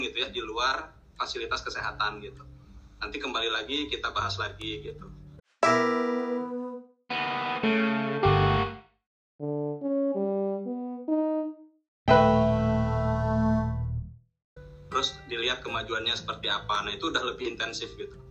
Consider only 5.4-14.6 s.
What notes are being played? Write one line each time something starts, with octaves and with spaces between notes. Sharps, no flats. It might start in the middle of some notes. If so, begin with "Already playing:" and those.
B3 E4 G4 A#4 E5
D#2 B3
C#3 A3
G1 A#3 F#4 G4
D3
C#4
G3
B3
D#4
D#1 A2 A3 B4 E5 G5